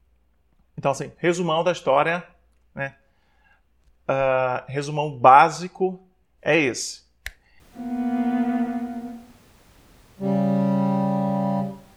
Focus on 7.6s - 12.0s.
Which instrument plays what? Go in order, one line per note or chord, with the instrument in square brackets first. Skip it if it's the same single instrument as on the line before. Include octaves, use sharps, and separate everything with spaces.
[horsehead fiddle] A#3 B3
[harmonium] C#3 G3